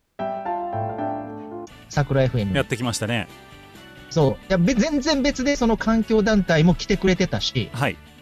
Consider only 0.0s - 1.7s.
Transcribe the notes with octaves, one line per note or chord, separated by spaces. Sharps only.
G3 E5 G5
F4 F5 A5
A2 E5 G5
F5
D4 E5 G5
A3
F4